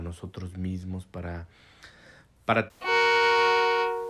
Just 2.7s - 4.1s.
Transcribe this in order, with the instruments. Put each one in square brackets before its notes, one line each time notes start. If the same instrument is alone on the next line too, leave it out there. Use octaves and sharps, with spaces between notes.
[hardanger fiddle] F#4 A#4